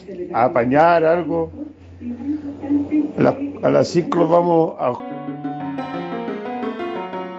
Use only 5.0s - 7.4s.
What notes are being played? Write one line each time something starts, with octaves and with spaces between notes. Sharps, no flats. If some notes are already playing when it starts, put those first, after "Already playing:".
Already playing: B3 C#4
D3
D3
D3
F#2
C4
F3
A#3
G#3
B3
A3
F4
F#3
F#3